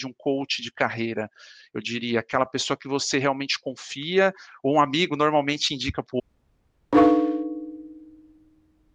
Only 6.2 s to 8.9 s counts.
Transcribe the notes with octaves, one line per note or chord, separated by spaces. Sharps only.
D4 D#4 A4 B4 F5 C#6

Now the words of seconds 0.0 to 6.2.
de um coach de carreira, eu diria, aquela pessoa que você realmente confia, ou um amigo normalmente indica para o